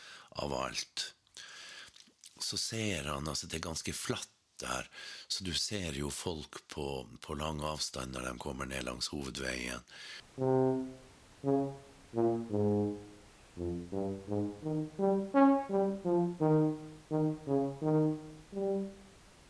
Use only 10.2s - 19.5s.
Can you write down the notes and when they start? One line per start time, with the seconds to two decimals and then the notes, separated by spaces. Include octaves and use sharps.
10.38 C3
11.44 C#3
12.15 A#2
12.50 G#2
13.57 F2
13.92 G2
14.28 G#2
14.63 D#3
14.99 G3
15.34 C#4
15.70 G3
16.05 F3
16.40 D#3
17.11 D#3
17.47 C#3
17.82 D#3
18.53 G3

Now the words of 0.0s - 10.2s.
av alt. Så ser han altså Det er ganske flatt der, så du ser jo folk på, på lang avstand når de kommer ned langs hovedveien.